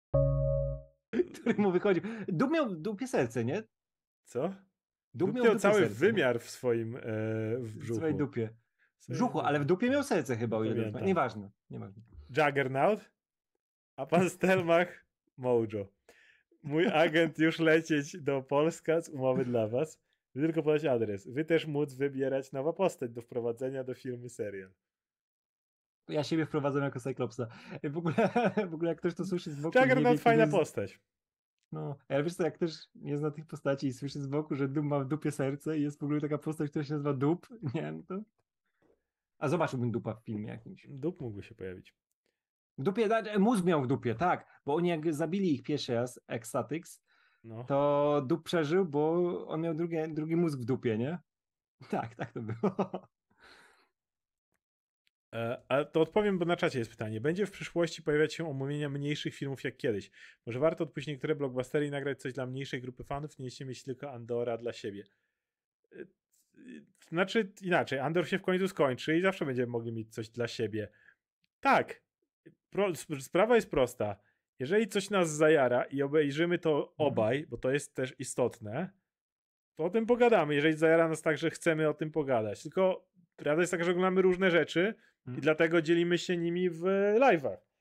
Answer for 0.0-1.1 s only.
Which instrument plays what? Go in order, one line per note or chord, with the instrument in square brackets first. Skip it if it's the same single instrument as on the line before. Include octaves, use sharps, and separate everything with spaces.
[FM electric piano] A1 C#3 C#5 D#5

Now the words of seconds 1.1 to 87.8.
który mu wychodzi. Dup miał dupie serce, nie? Co? Dup, miał, miał cały serce, wymiar nie? w swoim e, w brzuchu. W swojej dupie. W brzuchu, ale w dupie miał serce chyba, o ile Nieważne, nieważne. Juggernaut, a pan Stelmach Mojo. Mój agent już lecieć do Polska z umowy dla was. Wy tylko podać adres. Wy też móc wybierać nowa postać do wprowadzenia do filmu serial. Ja siebie wprowadzam jako Cyclopsa. W ogóle, w ogóle jak ktoś to słyszy z boku... Juggernaut fajna jest... postać. No, ale wiesz co, jak ktoś nie zna tych postaci i słyszy z boku, że Dum ma w dupie serce i jest w ogóle taka postać, która się nazywa Dup, nie, no to... A zobaczyłbym Dupa w filmie jakimś. Dup mógłby się pojawić. W dupie, mózg miał w dupie, tak, bo oni jak zabili ich pierwszy raz, Extatics, no. to Dup przeżył, bo on miał drugie, drugi mózg w dupie, nie? Tak, tak to było. E, ale to odpowiem, bo na czacie jest pytanie. Będzie w przyszłości pojawiać się omówienia mniejszych filmów jak kiedyś? Może warto odpuścić niektóre blockbustery i nagrać coś dla mniejszej grupy fanów, nie mieć tylko Andora dla siebie? E, znaczy inaczej, Andor się w końcu skończy i zawsze będziemy mogli mieć coś dla siebie. Tak, Pro, sprawa jest prosta. Jeżeli coś nas zajara i obejrzymy to mhm. obaj, bo to jest też istotne, to o tym pogadamy. Jeżeli zajara nas tak, że chcemy o tym pogadać. Tylko prawda jest taka, że oglądamy różne rzeczy i mhm. dlatego dzielimy się nimi w live'ach,